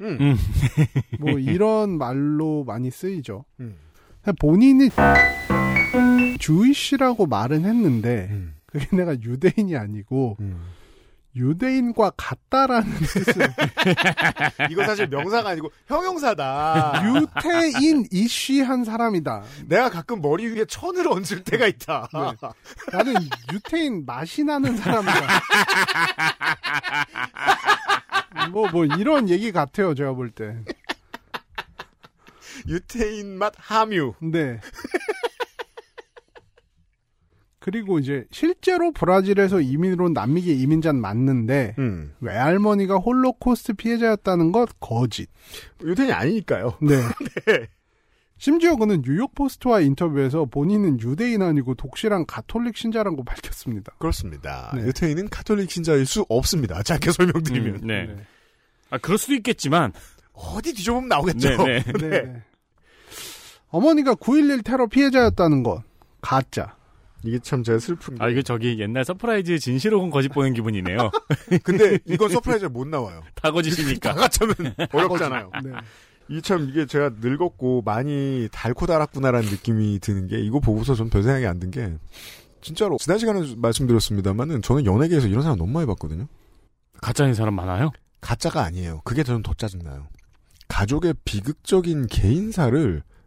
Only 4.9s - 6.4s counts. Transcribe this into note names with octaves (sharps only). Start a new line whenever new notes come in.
C#2
B6
C2
C#7
B3
E7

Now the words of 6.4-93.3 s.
주이시라고 말은 했는데 음. 그게 내가 유대인이 아니고 음. 유대인과 같다라는 뜻을 이거 사실 명사가 아니고 형용사다. 유태인 이씨한 사람이다. 내가 가끔 머리 위에 천을 얹을 때가 있다. 네. 나는 유태인 맛이 나는 사람이다. 뭐, 뭐, 이런 얘기 같아요, 제가 볼 때. 유태인 맛 함유. 네. 그리고 이제, 실제로 브라질에서 이민으로 온 남미계 이민자는 맞는데, 음. 외할머니가 홀로코스트 피해자였다는 것 거짓. 유태인이 아니니까요. 네. 심지어 그는 뉴욕 포스트와 인터뷰에서 본인은 유대인 아니고 독실한 가톨릭 신자라고 밝혔습니다. 그렇습니다. 네. 유태인은 카톨릭 신자일 수 없습니다. 짧게 설명드리면. 음, 네. 아, 그럴 수도 있겠지만. 어디 뒤져보면 나오겠죠. 네, 네. 네. 네. 어머니가 9.11 테러 피해자였다는 것 가짜. 이게 참 제가 슬픈 게. 아, 이거 저기 옛날 서프라이즈 진실 혹은 거짓 보는 기분이네요. 근데 이건 서프라이즈가 못 나와요. 다 거짓이니까. 다 가짜면 어렵잖아요. 네. 이참 이게 제가 늙었고 많이 닳고 닳았구나라는 느낌이 드는 게 이거 보고서 전별 생각이 안든게 진짜로 지난 시간에 말씀드렸습니다만은 저는 연예계에서 이런 사람 너무 많이 봤거든요. 가짜인 사람 많아요? 가짜가 아니에요. 그게 저는 더 짜증나요. 가족의 비극적인 개인사를